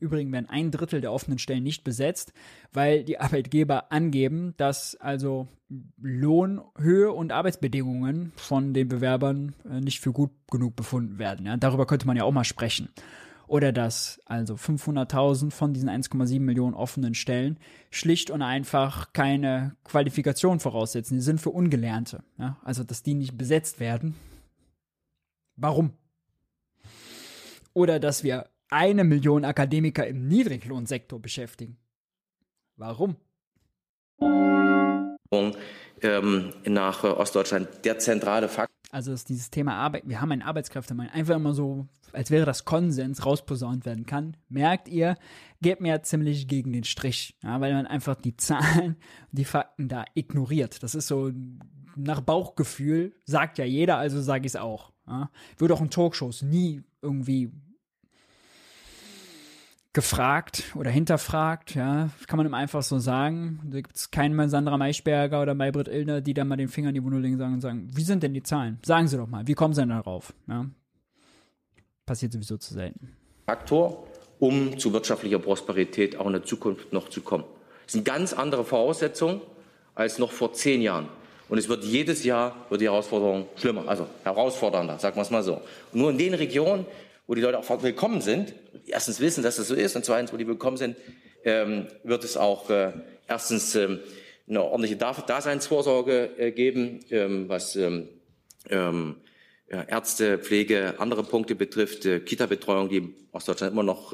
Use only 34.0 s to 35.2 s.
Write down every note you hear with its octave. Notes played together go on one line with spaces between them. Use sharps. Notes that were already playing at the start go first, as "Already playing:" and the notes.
G3 C#4 D4 F5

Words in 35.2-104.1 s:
Ähm, nach äh, Ostdeutschland der zentrale Fakt. Also ist dieses Thema Arbeit, wir haben einen Arbeitskräftemangel, einfach immer so, als wäre das Konsens rausposaunt werden kann. Merkt ihr, geht mir ziemlich gegen den Strich, ja, weil man einfach die Zahlen, die Fakten da ignoriert. Das ist so nach Bauchgefühl, sagt ja jeder, also sage ich es auch. Ja. Würde auch in Talkshows nie irgendwie gefragt oder hinterfragt, ja, kann man ihm einfach so sagen. Da gibt es keinen Sandra Maischberger oder Maybrit Illner, die da mal den Finger in die Wunde legen und sagen, wie sind denn die Zahlen? Sagen Sie doch mal, wie kommen Sie denn darauf? Ja? Passiert sowieso zu selten. Faktor, um zu wirtschaftlicher Prosperität auch in der Zukunft noch zu kommen. Das sind ganz andere Voraussetzungen als noch vor zehn Jahren. Und es wird jedes Jahr wird die Herausforderung schlimmer, also herausfordernder, sagen wir es mal so. Und nur in den Regionen, wo die Leute auch willkommen sind, erstens wissen, dass das so ist und zweitens, wo die willkommen sind, ähm, wird es auch äh, erstens ähm, eine ordentliche Daseinsvorsorge äh, geben, ähm, was ähm, ähm, Ärzte, Pflege, andere Punkte betrifft, äh, Kita-Betreuung, die aus Deutschland immer noch